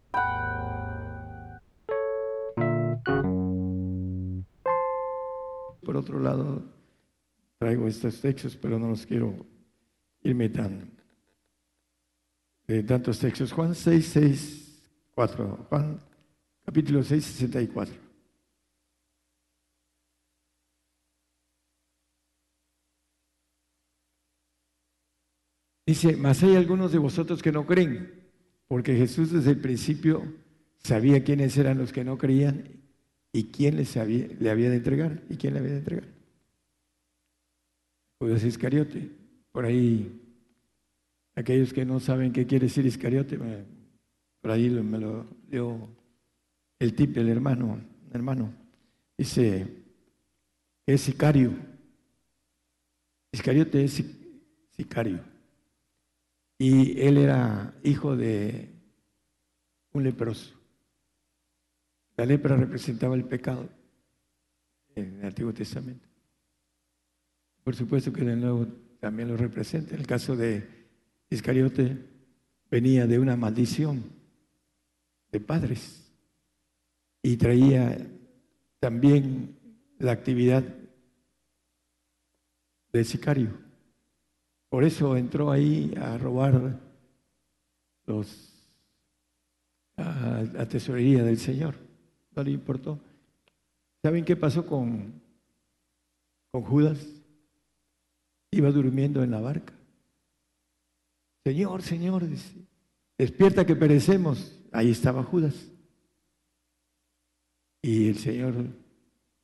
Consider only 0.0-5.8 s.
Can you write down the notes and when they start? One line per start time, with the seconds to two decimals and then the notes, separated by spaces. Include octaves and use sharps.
0.14 G#1 D#2 F#5 G5 B5
1.89 A4 C#5
2.57 A#2 D3 E5
3.06 G#1 C#3 F#4 F#6
3.24 F#2
4.66 C5 A5 C6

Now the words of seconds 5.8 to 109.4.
Por otro lado, traigo estos textos, pero no los quiero irme tan de tantos textos. Juan 6, 6, 4. Juan capítulo 6, 64. Dice, mas hay algunos de vosotros que no creen, porque Jesús desde el principio sabía quiénes eran los que no creían y quién les había, le había de entregar y quién le había de entregar. Judas Iscariote, por ahí, aquellos que no saben qué quiere decir Iscariote, por ahí me lo dio el tip del hermano, hermano, dice es sicario. Iscariote es sicario. Y él era hijo de un leproso. La lepra representaba el pecado en el Antiguo Testamento. Por supuesto que en el Nuevo también lo representa. En el caso de Iscariote venía de una maldición de padres y traía también la actividad de sicario. Por eso entró ahí a robar los, a tesorería del Señor. No le importó. ¿Saben qué pasó con, con Judas? Iba durmiendo en la barca. Señor, Señor, despierta que perecemos. Ahí estaba Judas. Y el Señor